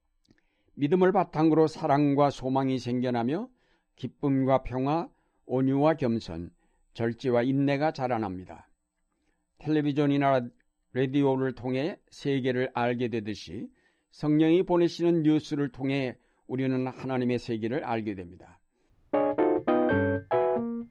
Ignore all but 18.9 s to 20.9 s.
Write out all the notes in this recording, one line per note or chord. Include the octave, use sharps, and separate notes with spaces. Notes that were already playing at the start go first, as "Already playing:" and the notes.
D4 G#4 C#5 D#5 G#5
D#4 F4 F#4 A4 C5
B3 D#4 F4 B4 D#5 G5
G2 C#4 A4 C#5 G6
F#4 B4 E5 G#5
A#3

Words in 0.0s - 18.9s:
믿음을 바탕으로 사랑과 소망이 생겨나며 기쁨과 평화, 온유와 겸손, 절제와 인내가 자라납니다. 텔레비전이나 라디오를 통해 세계를 알게 되듯이 성령이 보내시는 뉴스를 통해 우리는 하나님의 세계를 알게 됩니다.